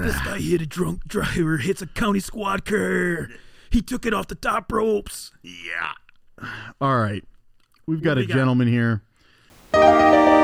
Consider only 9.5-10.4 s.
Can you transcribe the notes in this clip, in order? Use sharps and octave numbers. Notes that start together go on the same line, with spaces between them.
A#3 D#4 G4 D#5
G5
F5
D#5
D5
D5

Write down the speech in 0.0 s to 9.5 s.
This guy hit a drunk driver, hits a county squad car. He took it off the top ropes. Yeah. All right. We've got do a we got? gentleman here.